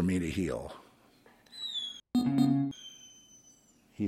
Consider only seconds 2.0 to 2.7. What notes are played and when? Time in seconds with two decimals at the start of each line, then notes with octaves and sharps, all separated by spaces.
2.15 B3
2.26 C#3
2.38 B3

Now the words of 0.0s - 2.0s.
me to heal